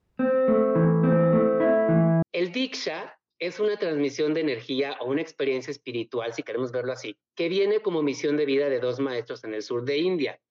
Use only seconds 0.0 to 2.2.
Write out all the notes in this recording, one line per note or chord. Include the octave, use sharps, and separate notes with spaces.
C4
A3
E3
C4
A3
E4
E3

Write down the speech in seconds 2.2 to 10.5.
El Diksha es una transmisión de energía o una experiencia espiritual, si queremos verlo así, que viene como misión de vida de dos maestros en el sur de India.